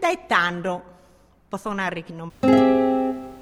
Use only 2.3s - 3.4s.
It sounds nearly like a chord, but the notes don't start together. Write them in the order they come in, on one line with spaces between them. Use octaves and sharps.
C4 G#4 E5 G4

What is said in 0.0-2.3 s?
dai tanto, pothonare che non